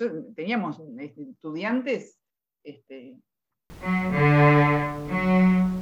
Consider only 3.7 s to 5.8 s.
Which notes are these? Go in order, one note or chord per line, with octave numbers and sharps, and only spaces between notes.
F#3
D3
F#3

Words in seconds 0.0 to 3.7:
teníamos este, estudiantes este,